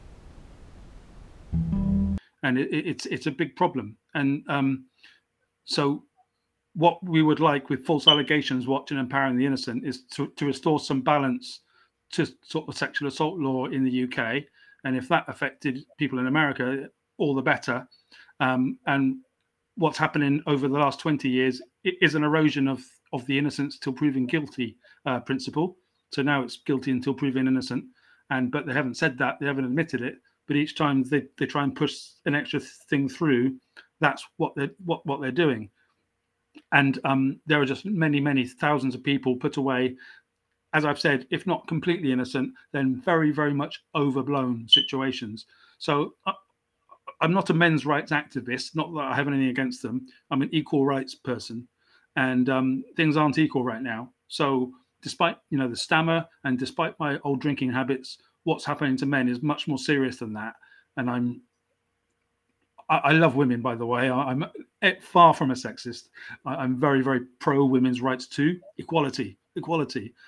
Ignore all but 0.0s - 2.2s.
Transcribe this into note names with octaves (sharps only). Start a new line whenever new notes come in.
D#2 E3
E1 G3